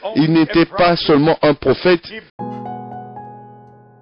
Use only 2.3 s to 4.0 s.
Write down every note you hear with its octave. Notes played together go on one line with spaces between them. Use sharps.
B2 G#3 G#5
F#5
F#5
G#5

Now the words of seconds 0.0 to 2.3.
il n'était pas seulement un prophète,